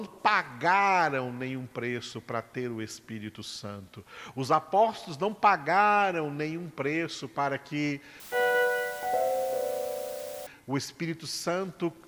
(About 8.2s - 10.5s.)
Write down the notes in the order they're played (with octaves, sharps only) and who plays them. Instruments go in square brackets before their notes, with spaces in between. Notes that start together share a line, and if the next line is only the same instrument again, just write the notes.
[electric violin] B4 [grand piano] D5 F#5
[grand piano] F#5
C5 E5
B4 D5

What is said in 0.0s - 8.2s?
pagaram nenhum preço para ter o Espírito Santo. Os apóstolos não pagaram nenhum preço para que